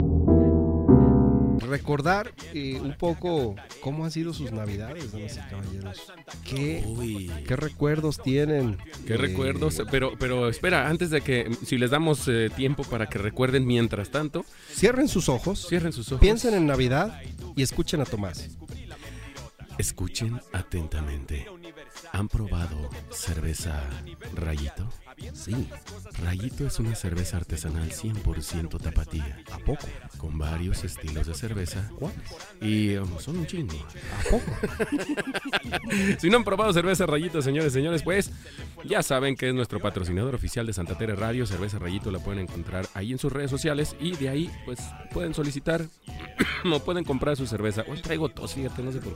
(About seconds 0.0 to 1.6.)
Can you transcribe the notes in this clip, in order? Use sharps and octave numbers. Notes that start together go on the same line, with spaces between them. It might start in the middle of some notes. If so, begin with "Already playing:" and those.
Already playing: E1 D#2 C#3
E2 D#3 A#3 E4 G4
C#2 B2 G3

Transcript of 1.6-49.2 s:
recordar eh, un poco cómo han sido sus navidades, damas y caballeros. ¿Qué, Uy. qué recuerdos tienen? Qué Eh, recuerdos, pero, pero espera, antes de que, si les damos eh, tiempo para que recuerden mientras tanto, Cierren sus ojos, cierren sus ojos. piensen en Navidad y escuchen a Tomás. Escuchen atentamente. ¿Han probado cerveza Rayito? Sí, Rayito es una cerveza artesanal 100% tapatía. ¿A poco? Con varios estilos de cerveza. ¿cuáles? Y um, son un chingo. ¿A poco? Si no han probado cerveza Rayito, señores, señores, pues ya saben que es nuestro patrocinador oficial de Santa Tere Radio. Cerveza Rayito la pueden encontrar ahí en sus redes sociales y de ahí pues pueden solicitar o pueden comprar su cerveza. Hoy traigo tos, fíjate, no sé por